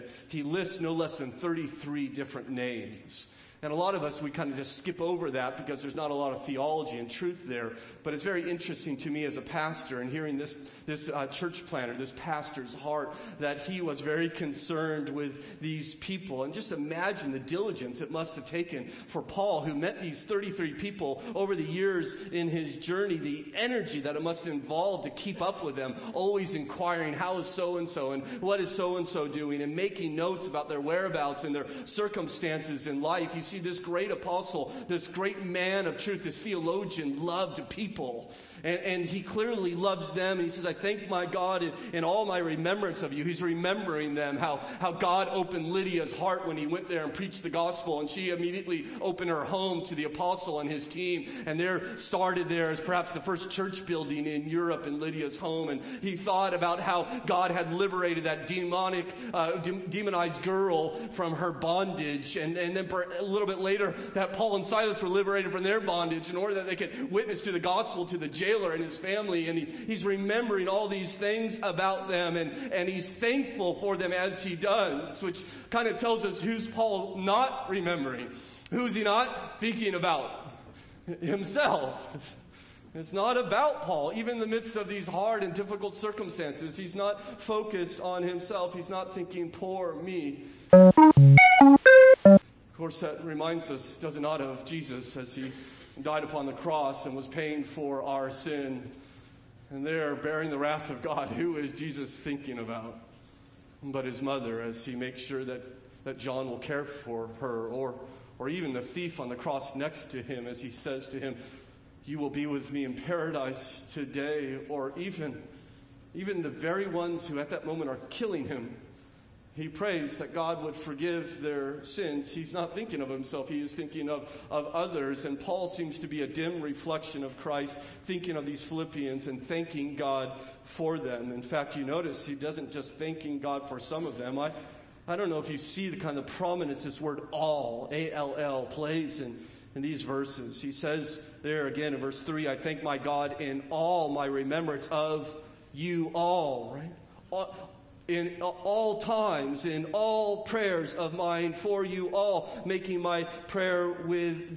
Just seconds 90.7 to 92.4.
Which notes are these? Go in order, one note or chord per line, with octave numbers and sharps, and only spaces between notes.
F#3
D#4
C#3
F#5
C#4
C5
G3